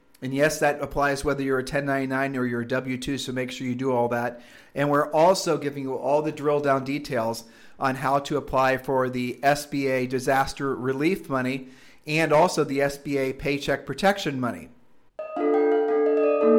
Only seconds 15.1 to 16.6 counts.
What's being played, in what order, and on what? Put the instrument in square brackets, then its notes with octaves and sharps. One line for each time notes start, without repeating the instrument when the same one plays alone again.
[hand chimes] D#5
D4 F4 A4 F5
G5
F5
D4 A4 F5
D#5
D#5
D5
A#3 D#4 A4